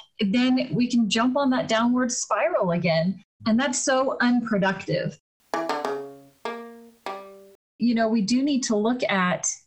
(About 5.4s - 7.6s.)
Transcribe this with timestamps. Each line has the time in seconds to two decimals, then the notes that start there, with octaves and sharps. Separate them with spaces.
5.54 E3
5.69 D3
5.85 C#3
6.45 A#3
7.06 G3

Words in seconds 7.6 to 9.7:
you know we do need to look at